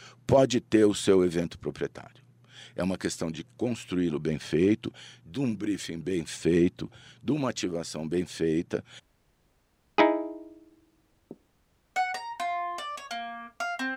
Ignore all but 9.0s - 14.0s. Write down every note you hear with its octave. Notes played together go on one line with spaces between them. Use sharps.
D#4 E4 G#4
F#5
A#5
F4
D5
C#5
A#3
F5
C4